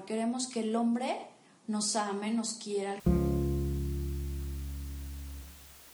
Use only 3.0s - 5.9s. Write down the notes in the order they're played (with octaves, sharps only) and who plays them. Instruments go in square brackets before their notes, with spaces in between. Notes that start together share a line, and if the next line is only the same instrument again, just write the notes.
[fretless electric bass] C#2 F3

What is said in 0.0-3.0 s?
Queremos que el hombre nos ame, nos quiera,